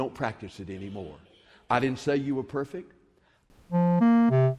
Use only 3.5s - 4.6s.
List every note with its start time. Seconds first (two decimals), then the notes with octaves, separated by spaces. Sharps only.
3.72 F3
4.01 A#3
4.30 C3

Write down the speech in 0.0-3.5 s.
don't practice it anymore. I didn't say you were perfect.